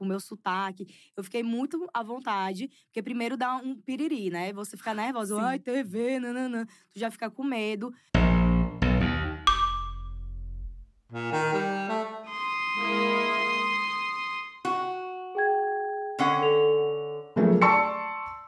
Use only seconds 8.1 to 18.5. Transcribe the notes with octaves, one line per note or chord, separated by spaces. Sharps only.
A#1
B1
D#2
F1 D6
A#2
D#3
G3
A3
C6 D#6
G#3 A#3 E4
C7
F#4
G#4 G5 G#6
D3 C#4 F#5
A4 F7
C#3 F3 F#3 A3 A#3
D5 A5 C6 C#6 E6 C#7